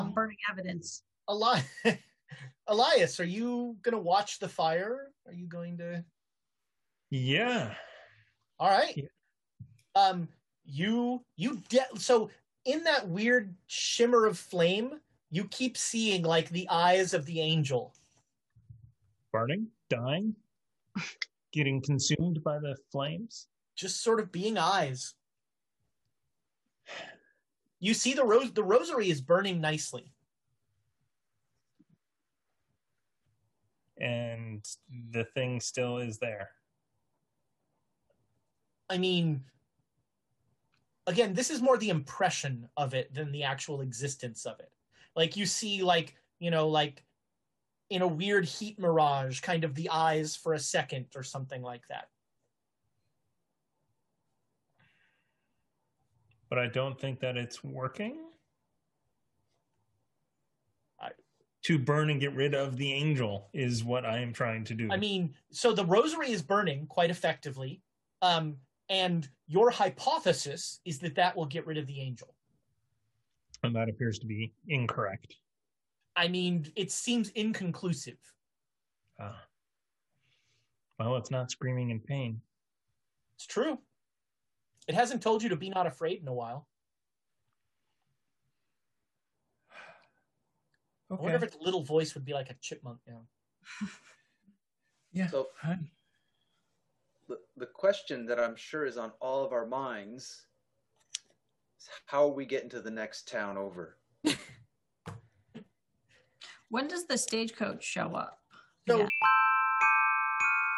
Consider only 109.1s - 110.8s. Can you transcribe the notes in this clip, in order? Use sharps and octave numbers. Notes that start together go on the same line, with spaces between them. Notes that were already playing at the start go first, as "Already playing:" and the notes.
Already playing: D7 E7
A5 C6 E6 G6
A5 D6 G6 C#7 D#7
C#6 F6 C#7 D#7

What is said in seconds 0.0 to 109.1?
Um, burning evidence. Eli- Elias, are you going to watch the fire? Are you going to? Yeah. All right. Um, you you de- so in that weird shimmer of flame, you keep seeing like the eyes of the angel. Burning, dying, getting consumed by the flames. just sort of being eyes. You see the rose the rosary is burning nicely. And the thing still is there. I mean again, this is more the impression of it than the actual existence of it. Like you see like, you know, like in a weird heat mirage kind of the eyes for a second or something like that. But I don't think that it's working. I- to burn and get rid of the angel is what I am trying to do. I mean, so the rosary is burning quite effectively. Um and your hypothesis is that that will get rid of the angel. and that appears to be incorrect. I mean, it seems inconclusive. Ah. well, it's not screaming in pain. It's true. It hasn't told you to be not afraid in a while. I wonder if its little voice would be like a chipmunk now. Yeah. So the, the question that I'm sure is on all of our minds is how are we getting to the next town over? When does the stagecoach show up? So, Yeah.